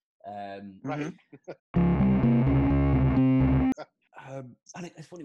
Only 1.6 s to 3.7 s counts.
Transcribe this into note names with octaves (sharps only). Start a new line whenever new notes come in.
C#2 F3
C3 G3
C3 A#3
C#2 C#4
C#2
C3
C3 C4
C#2